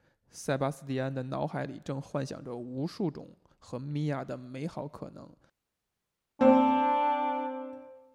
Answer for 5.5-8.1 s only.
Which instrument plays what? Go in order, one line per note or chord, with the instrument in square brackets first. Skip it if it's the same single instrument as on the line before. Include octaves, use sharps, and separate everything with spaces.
[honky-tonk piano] C4 [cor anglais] D4